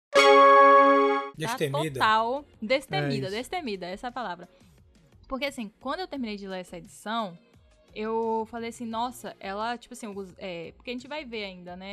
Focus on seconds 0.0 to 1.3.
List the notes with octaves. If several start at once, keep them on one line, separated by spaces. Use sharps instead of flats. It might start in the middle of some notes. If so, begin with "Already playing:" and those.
C#4 G#4 C#5 C#6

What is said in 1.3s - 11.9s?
Destemida. Tá total. Destemida, É destemida, essa é a palavra. Porque assim, quando eu terminei de ler essa edição, eu falei assim, nossa, ela, tipo assim, é, porque a gente vai ver ainda, né?